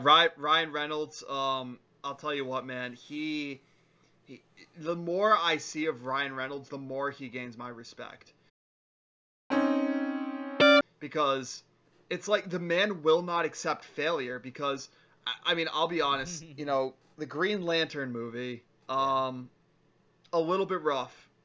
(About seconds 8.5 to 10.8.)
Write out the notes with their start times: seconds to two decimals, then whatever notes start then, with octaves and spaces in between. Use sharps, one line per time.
9.50 C4 C#4 D#4
10.61 C#4 D5 F6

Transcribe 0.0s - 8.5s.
Ryan, Ryan Reynolds. Um, I'll tell you what, man. He, he, the more I see of Ryan Reynolds, the more he gains my respect